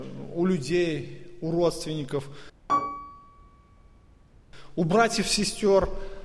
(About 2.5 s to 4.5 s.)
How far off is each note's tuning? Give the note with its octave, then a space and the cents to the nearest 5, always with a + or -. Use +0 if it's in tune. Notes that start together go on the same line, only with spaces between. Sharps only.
C#6 +40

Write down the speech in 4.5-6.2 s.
у братьев, сестер,